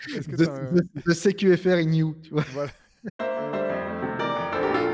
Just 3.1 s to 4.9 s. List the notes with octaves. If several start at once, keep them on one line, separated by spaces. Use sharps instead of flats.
A#3 C5 E5
D3
G3 C5 E5
F2
A3
C3
E3 A#4 D5
F2
A#1 A4 C5
G4 A#4
A#2
F4 A4